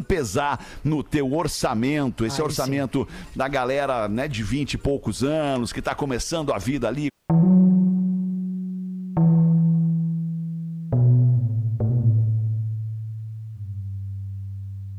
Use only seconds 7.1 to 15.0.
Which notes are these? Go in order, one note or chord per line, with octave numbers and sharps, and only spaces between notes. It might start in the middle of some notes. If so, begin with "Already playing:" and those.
E3
F#3
E3
B2
A2
A2
B2
A2
G2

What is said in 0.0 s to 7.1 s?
pesar no teu orçamento. Esse Aí orçamento da galera, né, de 20 e poucos anos, que tá começando a vida ali,